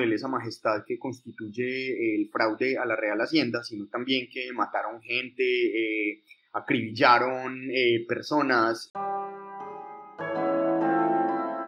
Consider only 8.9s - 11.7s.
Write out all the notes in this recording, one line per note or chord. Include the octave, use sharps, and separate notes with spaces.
G3
G#4
E3 A4 C#5
G#3 B3 C#4 E4
A3 C4 F4 A4
E4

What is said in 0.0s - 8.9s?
de lesa majestad que constituye el fraude a la Real Hacienda, sino también que mataron gente, acribillaron eh, personas,